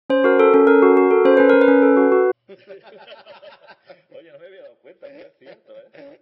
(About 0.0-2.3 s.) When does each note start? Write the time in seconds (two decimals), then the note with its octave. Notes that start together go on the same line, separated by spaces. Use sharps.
0.10 C#4 C5
0.24 F#4 A#4
0.40 A4
0.54 C#4 A4
0.67 C#4 A#4
0.82 F#4
0.97 F#4
1.11 A4
1.25 C#4 C5
1.37 C#4 B4
1.50 C#4 A#4
1.61 B4
1.68 C#4
1.82 A4
1.97 F#4
2.12 F#4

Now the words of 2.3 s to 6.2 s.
Oye, no me había dado cuenta, que es cierto, ¿eh?